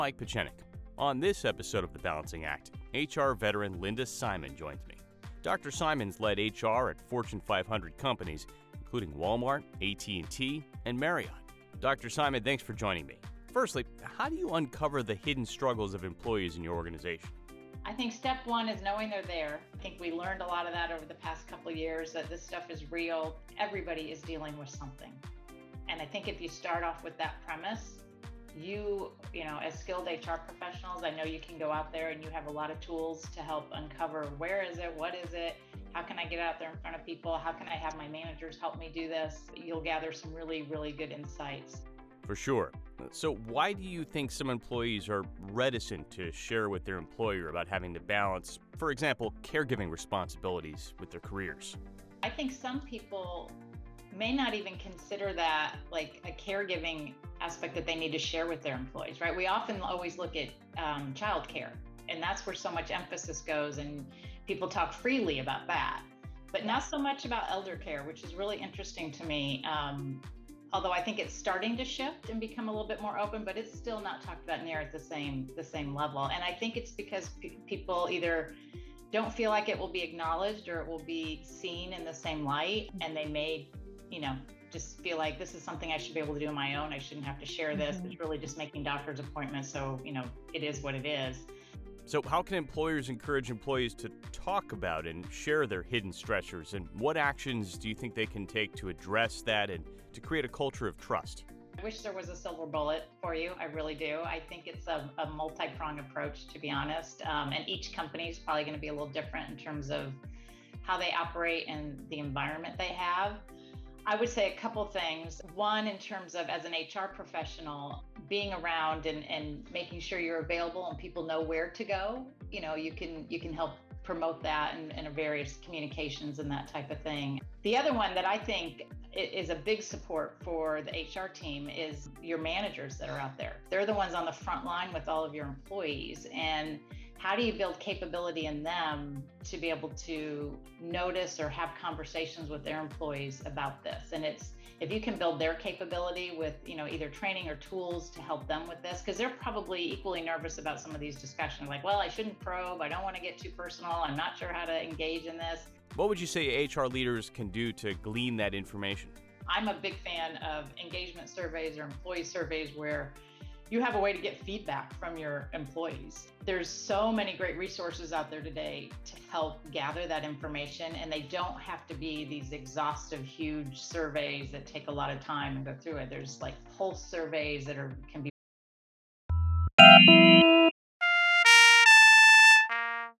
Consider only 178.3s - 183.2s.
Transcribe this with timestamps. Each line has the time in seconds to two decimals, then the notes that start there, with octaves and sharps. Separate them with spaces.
179.30 E2
179.79 F3 G3 B3 E5 F5 G5 D#7 F7
180.08 E4
181.02 F5
181.45 A#4
181.86 A5
182.70 A#3